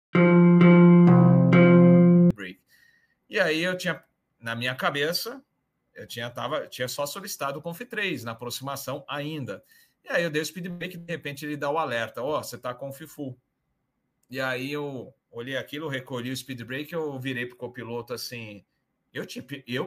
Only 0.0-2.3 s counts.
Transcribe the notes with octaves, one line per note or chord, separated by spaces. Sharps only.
F3
F3
C2
F3